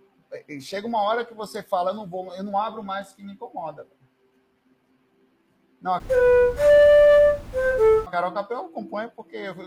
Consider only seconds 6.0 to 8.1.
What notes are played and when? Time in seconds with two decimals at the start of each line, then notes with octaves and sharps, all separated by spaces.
6.10 C5
6.14 B4
6.58 D5
7.54 C5
7.78 A4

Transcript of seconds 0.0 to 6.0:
Chega uma hora que você fala, eu não vou, eu não abro mais que me incomoda. Não, a